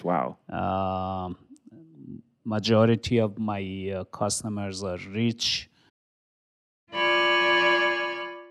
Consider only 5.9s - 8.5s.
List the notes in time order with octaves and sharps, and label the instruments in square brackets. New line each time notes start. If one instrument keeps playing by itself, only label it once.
[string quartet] F4 D5 G#5 B5 C#6 F6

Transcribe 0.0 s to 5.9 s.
Wow. Um, majority of my uh, customers are rich